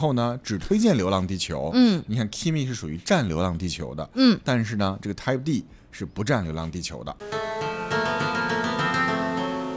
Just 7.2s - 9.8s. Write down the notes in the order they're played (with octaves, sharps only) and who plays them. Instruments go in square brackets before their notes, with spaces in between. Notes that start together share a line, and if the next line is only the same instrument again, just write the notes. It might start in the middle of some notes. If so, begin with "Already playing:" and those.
Already playing: [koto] G#3
A3
F3
A3 A#3
B3
F3 B3
A#3
A3 A#3
B3
F3 C4
C4
A3
F#3